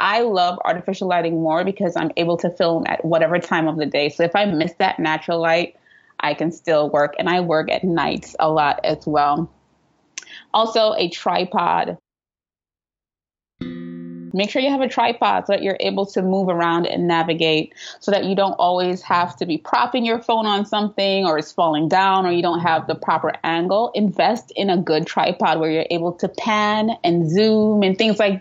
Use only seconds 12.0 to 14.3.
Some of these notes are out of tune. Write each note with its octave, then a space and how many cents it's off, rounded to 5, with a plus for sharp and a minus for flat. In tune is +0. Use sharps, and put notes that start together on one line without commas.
F3 -10 B3 +30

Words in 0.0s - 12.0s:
I love artificial lighting more because I'm able to film at whatever time of the day. So if I miss that natural light, I can still work. And I work at nights a lot as well. Also, a tripod.